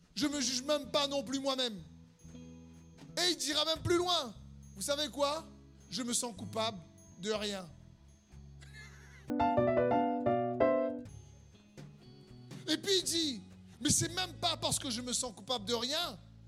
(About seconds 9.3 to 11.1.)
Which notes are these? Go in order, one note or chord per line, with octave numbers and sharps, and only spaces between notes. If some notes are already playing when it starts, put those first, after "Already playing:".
Already playing: B3 D4
F5 A5
B2 D5
E5
B4 D5
B3 D4 F5 A5
B2 D5 F5
B3 D4 C5 E5